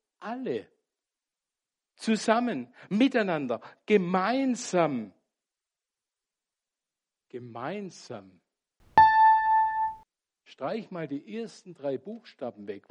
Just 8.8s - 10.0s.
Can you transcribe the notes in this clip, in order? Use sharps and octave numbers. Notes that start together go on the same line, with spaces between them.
A5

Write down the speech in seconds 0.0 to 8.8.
alle zusammen, miteinander, gemeinsam. Gemeinsam.